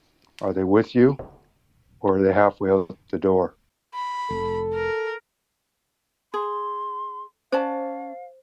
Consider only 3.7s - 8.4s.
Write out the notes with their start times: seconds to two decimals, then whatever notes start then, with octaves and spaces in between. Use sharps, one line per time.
3.94 B5
4.30 F1 A4
4.74 A#4
6.34 G#4 C6
7.52 C#4 C5 D5 F5 A5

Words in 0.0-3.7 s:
Are they with you? Or are they halfway out the door?